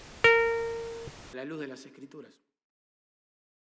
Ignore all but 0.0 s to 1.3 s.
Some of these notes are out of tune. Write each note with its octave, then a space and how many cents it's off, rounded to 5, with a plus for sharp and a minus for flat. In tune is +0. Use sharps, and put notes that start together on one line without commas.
A#4 -20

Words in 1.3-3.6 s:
la luz de las escrituras.